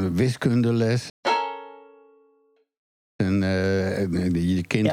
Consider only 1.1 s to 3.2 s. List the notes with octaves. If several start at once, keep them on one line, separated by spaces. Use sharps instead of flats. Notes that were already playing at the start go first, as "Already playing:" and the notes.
C#4 D4 A4 A#4 G#5